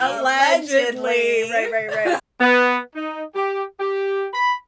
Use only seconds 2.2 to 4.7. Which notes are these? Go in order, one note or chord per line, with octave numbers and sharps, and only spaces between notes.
B3
D#4
G4
G4
B5